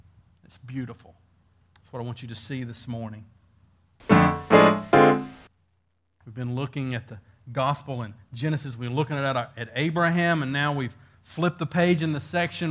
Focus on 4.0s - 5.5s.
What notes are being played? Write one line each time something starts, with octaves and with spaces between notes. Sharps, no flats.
F2 D3 A3
A2 F3 G#3 D4 G#4
D3 G#3 C4 F4